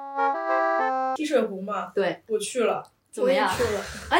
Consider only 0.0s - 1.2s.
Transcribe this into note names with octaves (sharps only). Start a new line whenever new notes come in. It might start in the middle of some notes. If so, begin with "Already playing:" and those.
Already playing: C#4
A#4
E4 G4
C5
C4 A4